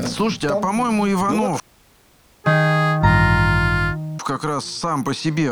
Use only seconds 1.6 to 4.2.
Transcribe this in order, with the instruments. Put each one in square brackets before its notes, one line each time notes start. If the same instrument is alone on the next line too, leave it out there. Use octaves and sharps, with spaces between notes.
[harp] D#3 [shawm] G#4
[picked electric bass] A1 G2 [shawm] F4 [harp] A#5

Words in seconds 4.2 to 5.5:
ну, как раз сам по себе